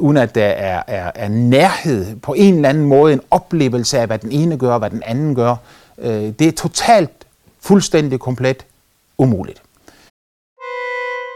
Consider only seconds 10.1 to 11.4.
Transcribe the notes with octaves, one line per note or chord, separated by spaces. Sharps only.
B4 C5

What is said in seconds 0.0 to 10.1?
uden at der er, er, er nærhed på en eller anden måde, en oplevelse af, hvad den ene gør, hvad den anden gør. Øh, det er totalt, fuldstændig, komplet umuligt.